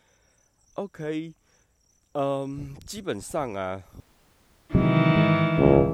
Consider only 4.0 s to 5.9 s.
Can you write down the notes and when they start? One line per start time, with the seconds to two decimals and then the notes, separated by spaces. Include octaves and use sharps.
4.75 C3 D#3 E3 F#3 G#3
5.15 G#2 G#3
5.58 D#1 C#2